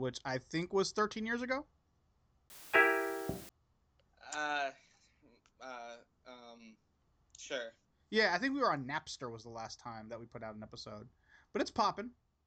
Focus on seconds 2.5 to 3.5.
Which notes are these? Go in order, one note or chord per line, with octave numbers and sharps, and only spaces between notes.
E4 G4 A#4 E5 G#5